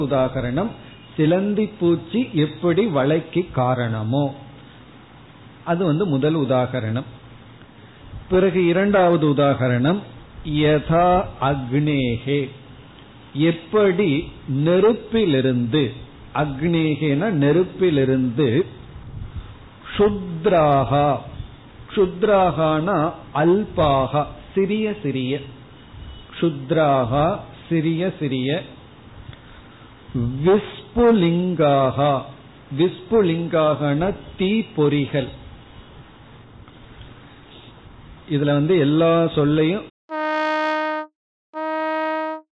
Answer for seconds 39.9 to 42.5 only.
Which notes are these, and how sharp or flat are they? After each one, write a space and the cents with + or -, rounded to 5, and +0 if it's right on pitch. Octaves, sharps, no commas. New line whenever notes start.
D#4 -10
D#4 +20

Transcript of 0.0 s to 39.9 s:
உதாகரணம் சிலந்தி பூச்சி எப்படி வளைக்கு காரணமோ. அது வந்து முதல் உதாகரணம் பிறகு இரண்டாவது உதாகரணம் யதா அக்னேகே. எப்படி நெருப்பிலிருந்து அக்னேகேன நெருப்பிலிருந்து சுத்ராகா சுத்ராகானா அல்பாகா சிறிய சிறிய. சுத்ராகா சிறிய சிறிய. விஸ்புலிங்காக. விஸ்புலிங்காகன தீ பொறிகள். இதுல வந்து எல்லா சொல்லையும்